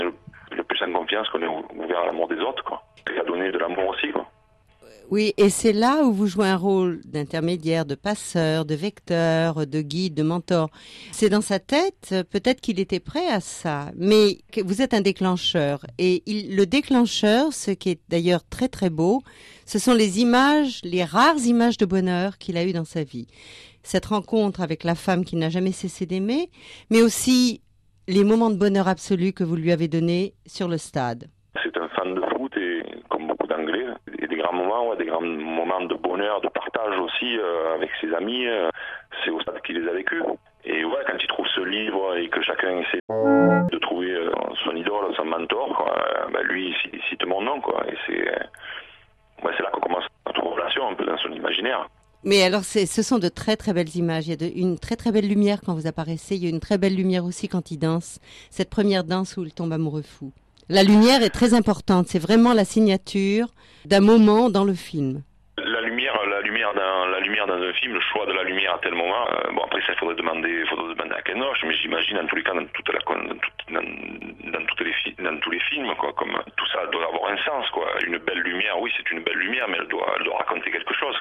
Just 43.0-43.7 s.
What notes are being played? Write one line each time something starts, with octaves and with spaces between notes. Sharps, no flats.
A2
C#4
F3
C#4